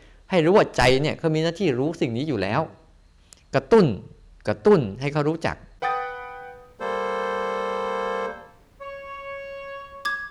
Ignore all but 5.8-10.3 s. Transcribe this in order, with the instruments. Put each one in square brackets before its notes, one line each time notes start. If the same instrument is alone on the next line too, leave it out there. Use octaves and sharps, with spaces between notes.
[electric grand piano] B4 F#5 G5 D#6 A6
[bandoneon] G3 A#3 A4 C5
[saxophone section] C#5
[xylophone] D6 G#6